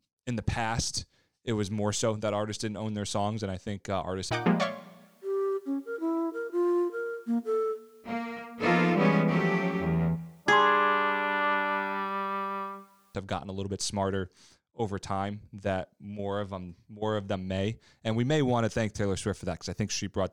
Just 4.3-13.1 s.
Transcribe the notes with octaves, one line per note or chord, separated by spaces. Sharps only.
A#2 D#4 F#5 D6 F#6 G6
F3 G3 G#3 A#3
C#5 D5 E5 F5 C6 C#6
G4
C#4
A#4
E4
A#4
F4
A#4
A#3
A4
A#3
F3 A#3 B3 D#4 F4 A4
E3 G3 G#3 B3 C#4
F3 F#3 A3 C#4 G4
E2
G3 D4 G#4 C6 G#6